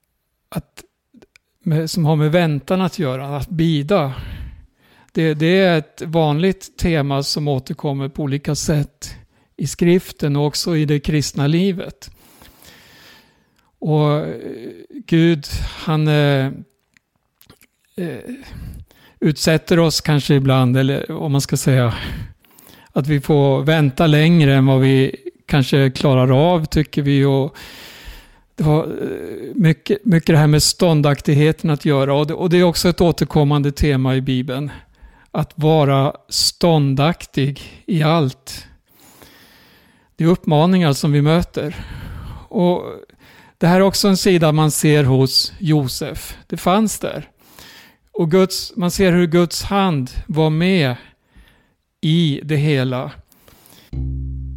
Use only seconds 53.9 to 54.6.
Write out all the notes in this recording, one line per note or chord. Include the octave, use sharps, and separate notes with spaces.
C2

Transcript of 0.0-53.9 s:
att, med, som har med väntan att göra, att bida. Det, det, är ett vanligt tema som återkommer på olika sätt i skriften och också i det kristna livet. Och eh, Gud, han eh, eh, utsätter oss kanske ibland, eller om man ska säga, att vi får vänta längre än vad vi kanske klarar av, tycker vi. Och det har eh, mycket, mycket det här med ståndaktigheten att göra. Och det, och det är också ett återkommande tema i Bibeln. Att vara ståndaktig i allt. Det är uppmaningar som vi möter. Och det här är också en sida man ser hos Josef. Det fanns där. Och Guds, man ser hur Guds hand var med i det hela.